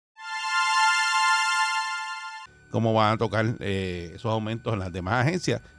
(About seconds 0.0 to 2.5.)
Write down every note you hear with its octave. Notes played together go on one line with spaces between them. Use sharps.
A5 C6 F6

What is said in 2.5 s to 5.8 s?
cómo van a tocar eh, esos aumentos en las demás agencias.